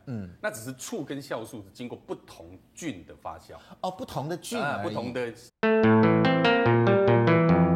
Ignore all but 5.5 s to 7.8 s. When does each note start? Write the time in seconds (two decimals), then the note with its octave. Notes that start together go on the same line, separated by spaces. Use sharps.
5.63 A3
5.83 A2
6.03 E3
6.25 C4
6.45 A#3
6.66 A#2
6.87 G3
7.08 A#2
7.27 E3
7.49 F2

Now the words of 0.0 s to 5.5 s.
嗯，那只是醋跟酵素是经过不同菌的发酵。哦，不同的菌、呃，不同的